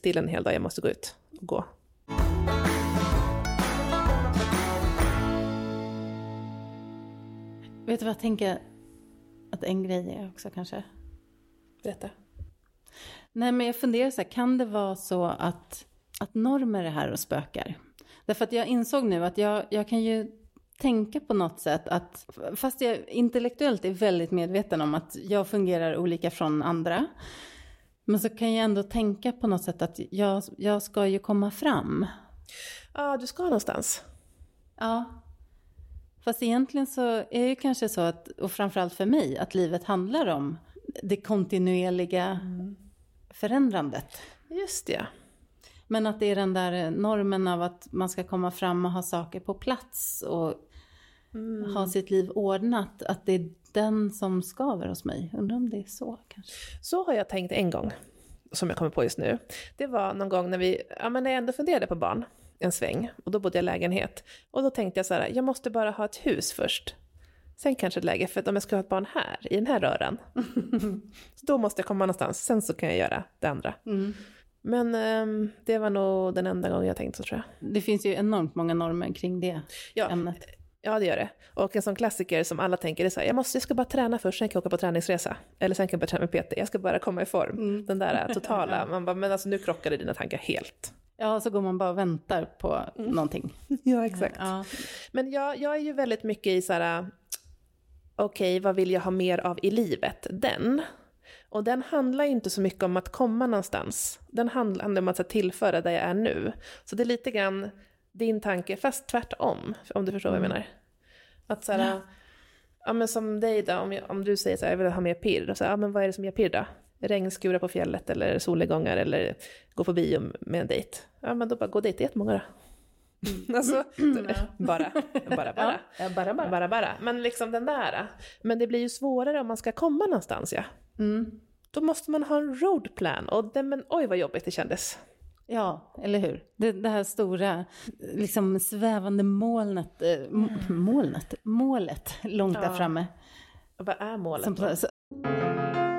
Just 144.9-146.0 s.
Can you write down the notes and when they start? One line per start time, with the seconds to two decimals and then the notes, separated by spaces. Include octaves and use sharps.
145.11 C#4
145.24 C#3 A3 C4
145.41 F3
145.57 C#3
145.74 F4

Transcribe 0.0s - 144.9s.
still en hel dag, jag måste gå ut och gå. Vet du vad jag tänker att en grej är också kanske? Berätta. Nej men jag funderar så här, kan det vara så att, att normer är här och spökar? Därför att jag insåg nu att jag, jag kan ju tänka på något sätt att, fast jag intellektuellt är väldigt medveten om att jag fungerar olika från andra, men så kan jag ändå tänka på något sätt att jag, jag ska ju komma fram. Ja, du ska någonstans. Ja. Fast egentligen så är det ju kanske så att, och framförallt för mig, att livet handlar om det kontinuerliga förändrandet. Just det. Men att det är den där normen av att man ska komma fram och ha saker på plats och ha sitt liv ordnat, att det är den som skaver hos mig. Undrar om det är så kanske. Så har jag tänkt en gång, som jag kommer på just nu. Det var någon gång när vi, ja men när jag ändå funderade på barn, en sväng, och då bodde jag i lägenhet. Och då tänkte jag så här, jag måste bara ha ett hus först. Sen kanske ett läge, för att om jag ska ha ett barn här, i den här röran, så då måste jag komma någonstans, sen så kan jag göra det andra. Men ehm, det var nog den enda gången jag tänkte så tror jag. Det finns ju enormt många normer kring det Ja. ämnet. Ja, det gör det. Och en sån klassiker som alla tänker är så här, jag måste, jag ska bara träna först, sen kan jag åka på träningsresa. Eller sen kan jag börja träna med PT, jag ska bara komma i form. Den där totala, man bara, men alltså nu krockade dina tankar helt. Ja, så går man bara och väntar på någonting. Ja, exakt. Ja. Men jag, jag är ju väldigt mycket i så här, okej, vad vill jag ha mer av i livet? Den. Och den handlar ju inte så mycket om att komma någonstans. Den handlar om att tillföra där jag är nu. Så det är lite grann din tanke, fast tvärtom, om du förstår vad jag menar. Att så här, ja. men som dig då, om, jag, om du säger så här, jag vill ha mer pirr, och så här, ja men vad är det som ger pirr då? Regnskurar på fjället eller solnedgångar eller gå på bio med en dejt. Ja men då bara gå dit, det är jättemånga då. Alltså, bara, bara, bara. Ja, bara, bara. Bara, bara. Men liksom den där. Men det blir ju svårare om man ska komma någonstans ja. Mm. Då måste man ha en roadplan. Och det, men oj vad jobbigt det kändes. Ja, eller hur? Det, det här stora, liksom svävande molnet, eh, molnet, målet långt där Ja. framme. Och Vad är målet Som, då?